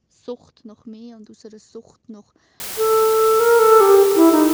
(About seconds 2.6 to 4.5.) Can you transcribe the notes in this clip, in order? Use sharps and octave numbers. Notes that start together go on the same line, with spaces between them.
A4
A#4
A4
G4
E4
D#4